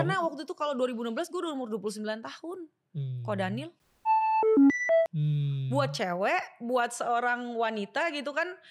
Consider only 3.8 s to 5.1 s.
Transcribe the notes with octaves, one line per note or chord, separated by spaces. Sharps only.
A5
A5
A4
C#4
B6
E5